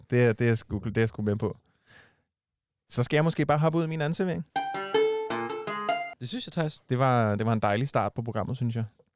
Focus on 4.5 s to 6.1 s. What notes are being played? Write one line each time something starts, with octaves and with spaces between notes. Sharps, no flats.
G5
G3
A4
A#2
A4
G#3
F5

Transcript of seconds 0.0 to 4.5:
Det, er- det, er, sgu, det er jeg sgu med på. Så skal jeg måske bare hoppe ud i min anden servering.